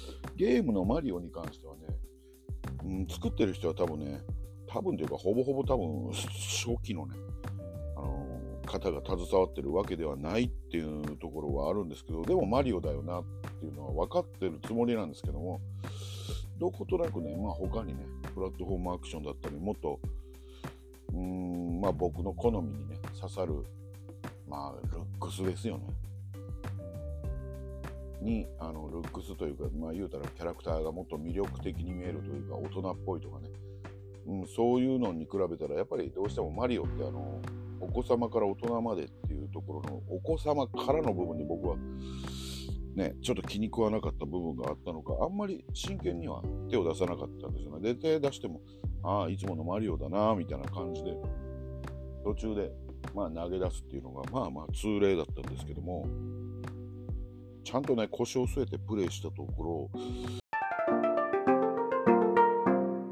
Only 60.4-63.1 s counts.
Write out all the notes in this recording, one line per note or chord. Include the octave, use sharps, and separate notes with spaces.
A5
G5
F5
E5
A#3 D4 F4 D5
E5
D5
G4
C4 G4
A4
A#4
C5
G3 A#3 F4 A#4
A4
A#4
G3 C4 F4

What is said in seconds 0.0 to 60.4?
ゲームのマリオに関してはね、うん、作ってる人は多分ね多分というかほぼほぼ多分初期のねあのー、方が携わってるわけではないっていうところはあるんですけどでもマリオだよなっていうのは分かってるつもりなんですけどもどことなくね、まあ、他にね、プラットフォームアクションだったり、もっと、うーん、まあ、僕の好みにね、刺さる、まあ、ルックスですよね。に、あの、ルックスというか、まあ、言うたらキャラクターがもっと魅力的に見えるというか、大人っぽいとかね、うん、そういうのに比べたら、やっぱりどうしてもマリオってあの、お子様から大人までっていうところの、お子様からの部分に僕は、ね、ちょっと気に食わなかった部分があったのか、あんまり真剣には手を出さなかったんですよね。で、手出しても、ああ、いつものマリオだな、みたいな感じで、途中で、まあ投げ出すっていうのが、まあまあ通例だったんですけども、ちゃんとね、腰を据えてプレイしたところ、